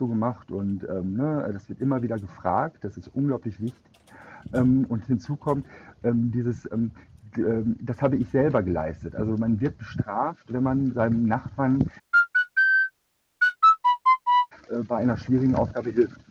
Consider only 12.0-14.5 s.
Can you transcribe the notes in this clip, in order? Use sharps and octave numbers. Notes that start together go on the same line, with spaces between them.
F6
F#6
G6
F#6
E6
B5
C6
B5